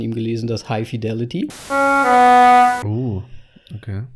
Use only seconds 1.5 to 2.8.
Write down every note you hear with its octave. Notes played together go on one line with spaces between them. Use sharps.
C#4
B3